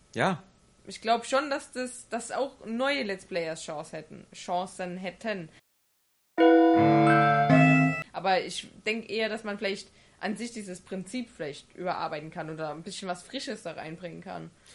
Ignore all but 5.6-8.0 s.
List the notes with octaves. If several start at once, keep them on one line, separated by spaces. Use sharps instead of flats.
E4 B4 F5 F#5
A2 D3 E4
E6 F#6 G6
D#3 C4 E5